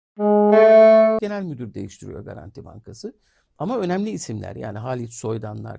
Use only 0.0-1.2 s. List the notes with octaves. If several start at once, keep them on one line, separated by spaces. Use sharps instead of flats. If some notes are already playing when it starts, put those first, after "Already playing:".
G#3
A3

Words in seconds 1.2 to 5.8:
genel müdür değiştiriyor Garanti Bankası. Ama önemli isimler yani Halit Soydanlar